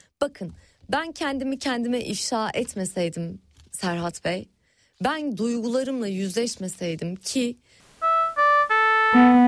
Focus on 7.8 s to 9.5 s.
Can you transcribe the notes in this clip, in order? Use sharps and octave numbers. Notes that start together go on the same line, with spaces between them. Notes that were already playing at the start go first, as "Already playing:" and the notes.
E5
D5
A4
B3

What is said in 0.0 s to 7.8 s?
Bakın ben kendimi kendime ifşa etmeseydim Serhat Bey, ben duygularımla yüzleşmeseydim ki